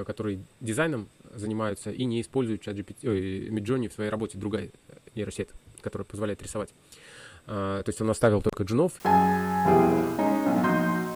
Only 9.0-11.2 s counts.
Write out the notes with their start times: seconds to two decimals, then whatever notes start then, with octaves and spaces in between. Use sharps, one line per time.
9.05 F#2 G#4 G#5 A5
9.65 F1 C2 B2 E4 G4 G#4
10.18 G#3 C#4 D#4
10.46 B1 G#2
10.63 A#1 D#4 F#4 D#5 C6 G6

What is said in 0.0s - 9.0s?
которые дизайном занимаются и не используют ChatGPT, ой, Midjourney в своей работе, другая нейросеть, которая позволяет рисовать. А, то есть он оставил только джунов